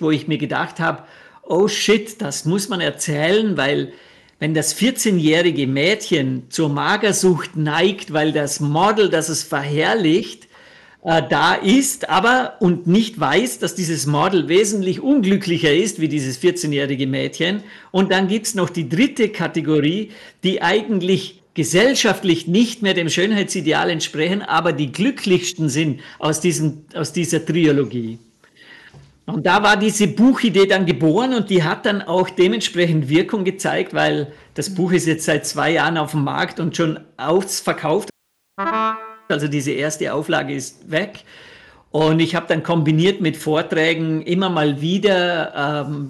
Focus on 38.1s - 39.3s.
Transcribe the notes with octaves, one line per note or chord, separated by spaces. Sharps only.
G3
E4
A3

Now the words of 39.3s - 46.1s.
also diese erste Auflage ist weg. Und ich habe dann kombiniert mit Vorträgen immer mal wieder ähm,